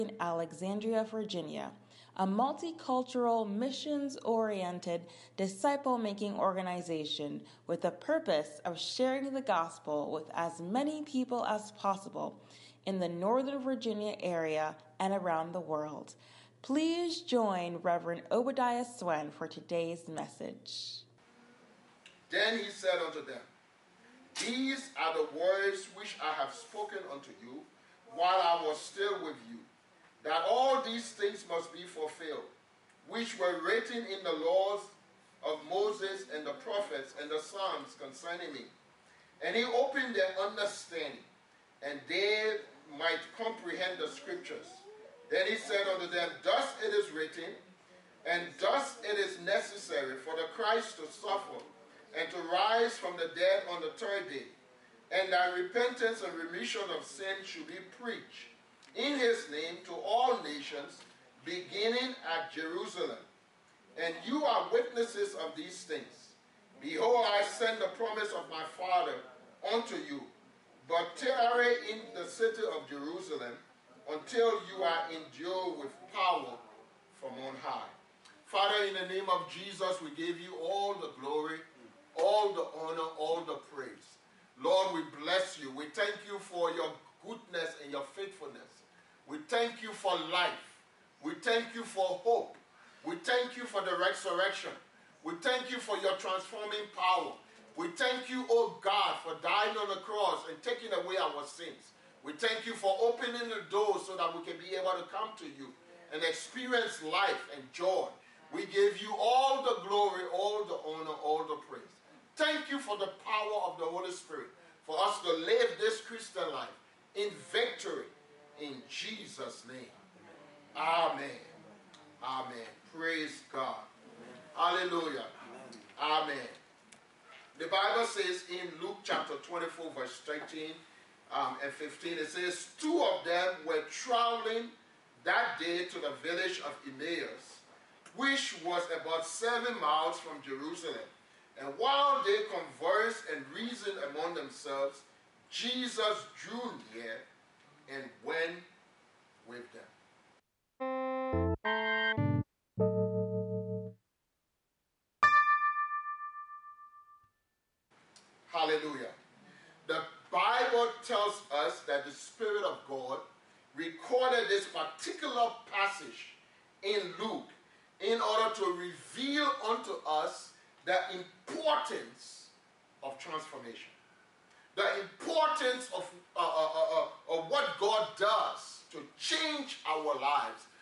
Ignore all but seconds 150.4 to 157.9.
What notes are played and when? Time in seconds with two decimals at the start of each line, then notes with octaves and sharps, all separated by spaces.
150.81 C4
151.33 F2 E4 A4
151.65 A3 A#5 C6 G6
152.17 G#2 B2 D3 D4
152.78 A2 F#3 A4 D#5
155.23 D6 A6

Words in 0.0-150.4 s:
in Alexandria, Virginia, a multicultural, missions oriented, disciple making organization with the purpose of sharing the gospel with as many people as possible in the Northern Virginia area and around the world. Please join Reverend Obadiah Swen for today's message. Then he said unto them, These are the words which I have spoken unto you while I was still with you, that all these things must be fulfilled, which were written in the laws of Moses and the prophets and the Psalms concerning me. And he opened their understanding, and they might comprehend the scriptures. Then he said unto them, Thus it is written, and thus it is necessary for the Christ to suffer and to rise from the dead on the third day, and that repentance and remission of sin should be preached in his name to all nations, beginning at Jerusalem. And you are witnesses of these things. Behold, I send the promise of my Father unto you, but tarry in the city of Jerusalem until you are endued with power from on high. Father, in the name of Jesus, we give you all the glory, all the honor, all the praise. Lord, we bless you. We thank you for your goodness and your faithfulness. We thank you for life. We thank you for hope. We thank you for the resurrection. We thank you for your transforming power. We thank you, oh God, for dying on the cross and taking away our sins. We thank you for opening the door so that we can be able to come to you and experience life and joy. We give you all the glory, all the honor, all the praise. Thank you for the power of the Holy Spirit for us to live this Christian life in victory in Jesus' name. Amen. Amen. Praise God. Hallelujah. Amen. The Bible says in Luke chapter 24, verse 13 um, and 15, it says, Two of them were traveling that day to the village of Emmaus, which was about seven miles from Jerusalem. And while they conversed and reasoned among themselves, Jesus drew near and went with them.